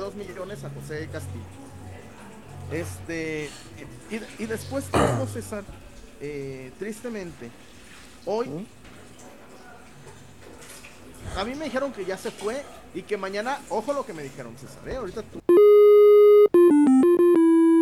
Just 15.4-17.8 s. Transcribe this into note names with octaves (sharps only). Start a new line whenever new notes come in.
F4
G#4
F4
D4
C4
F4
F4
E4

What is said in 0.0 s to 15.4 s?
dos millones a José Castillo. Este. Y, y después tenemos César. eh, tristemente. Hoy. ¿Mm? A mí me dijeron que ya se fue y que mañana, ojo lo que me dijeron, César, ¿eh? ahorita tú